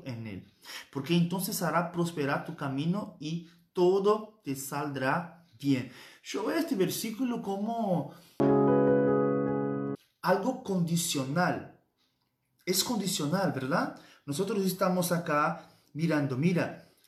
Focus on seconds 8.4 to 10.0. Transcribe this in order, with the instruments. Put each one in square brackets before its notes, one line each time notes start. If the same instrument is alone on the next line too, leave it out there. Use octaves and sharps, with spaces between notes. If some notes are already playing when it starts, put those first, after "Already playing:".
Already playing: [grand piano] C#3 G#3 C#4 E4 F#4
G#4
B4
B4
G#4
G#4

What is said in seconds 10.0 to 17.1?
algo condicional. Es condicional, ¿verdad? Nosotros estamos acá mirando, mira,